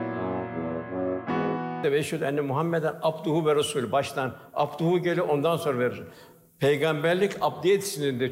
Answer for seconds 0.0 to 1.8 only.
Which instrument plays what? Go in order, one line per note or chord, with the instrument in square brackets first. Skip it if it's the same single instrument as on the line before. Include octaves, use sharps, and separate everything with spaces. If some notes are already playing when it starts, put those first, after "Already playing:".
Already playing: [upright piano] A#2 F#3 B3 E4
[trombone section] F#2
E2
F#2
[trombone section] G#1 G#2 [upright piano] E3 B3 F#4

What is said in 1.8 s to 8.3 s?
ve eşhedü enne Muhammeden abduhu ve resul baştan abduhu geliyor ondan sonra verir. Peygamberlik abdiyet içinde